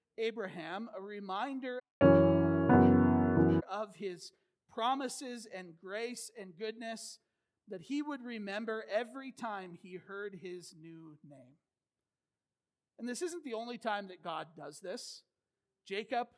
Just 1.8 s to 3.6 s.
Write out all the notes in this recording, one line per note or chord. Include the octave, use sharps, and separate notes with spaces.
F#2 E3 C#4
F#2 C#3 E3 B3
F#2 E3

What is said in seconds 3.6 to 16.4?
of his promises and grace and goodness that he would remember every time he heard his new name. And this isn't the only time that God does this. Jacob